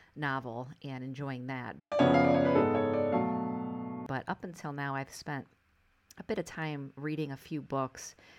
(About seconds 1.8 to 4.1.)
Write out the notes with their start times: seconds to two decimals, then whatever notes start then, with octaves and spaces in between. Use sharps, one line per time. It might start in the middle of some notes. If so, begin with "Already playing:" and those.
1.92 D5
1.99 F#2 C#3 F3 B3 C#5
2.14 F5
2.24 D5
2.34 C#5
2.45 B4
2.55 G#2 G#3 B3 A4
2.75 C#5
2.93 D5
3.12 B2 F#3 A3 F5